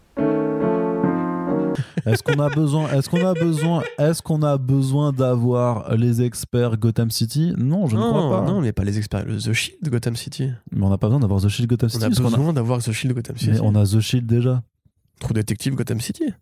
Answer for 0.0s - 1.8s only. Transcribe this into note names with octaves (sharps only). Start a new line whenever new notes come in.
D#3 A3 C#4
F3 A3 C#4
F3 C4 D#4
D#3 F#3 A#3 C#4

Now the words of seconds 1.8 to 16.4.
Est-ce qu'on a besoin, est-ce qu'on a besoin, est-ce qu'on a besoin d'avoir les experts Gotham City? Non, je ne non, crois pas. non, mais pas les experts. Le The Shield de Gotham City. Mais on n'a pas besoin d'avoir The Shield Gotham On City. a parce qu'on a- besoin d'avoir The Shield de Gotham City. Mais on a The Shield déjà. Trou détective Gotham City.